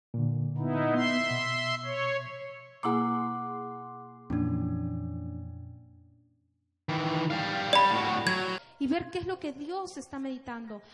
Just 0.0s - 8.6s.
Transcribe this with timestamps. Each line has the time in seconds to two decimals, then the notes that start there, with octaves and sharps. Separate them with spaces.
0.14 A#2 D3
0.58 B3 D#4 E4
0.94 B3 E5 C6
1.30 B2
1.85 C#5
2.83 B2 A#3 E4 G#4 F#5 C6 D6
4.30 F2 A#2 E3 C#4 D4
6.89 D#3 E3
7.30 G3 F5
7.73 D5 B5
7.92 A2 F#4
8.27 F#3 G#6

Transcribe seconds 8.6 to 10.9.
y ver qué es lo que Dios está meditando.